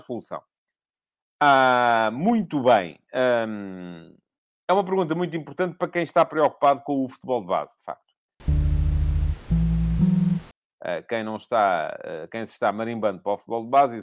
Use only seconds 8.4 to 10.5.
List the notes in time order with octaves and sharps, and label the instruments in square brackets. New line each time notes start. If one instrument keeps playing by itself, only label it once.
[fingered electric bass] F1 D2
A#1 E3
E3 F#3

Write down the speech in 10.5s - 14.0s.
Uh, quem não está, uh, quem se está marimbando para o futebol de base e